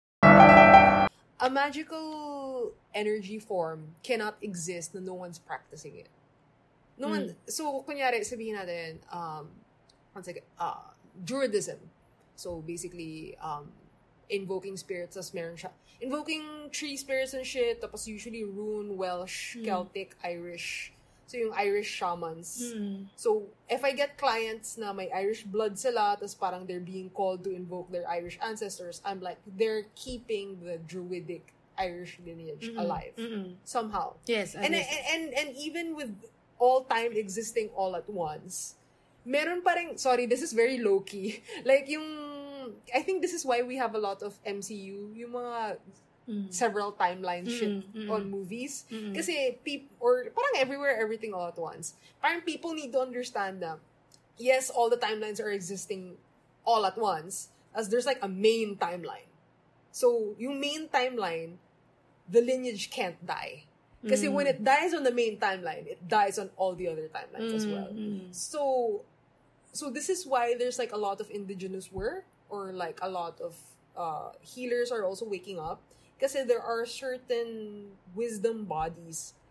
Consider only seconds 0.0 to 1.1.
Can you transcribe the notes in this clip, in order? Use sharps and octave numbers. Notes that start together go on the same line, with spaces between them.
G1 G2 E3 E5
G5
E5
G5
G5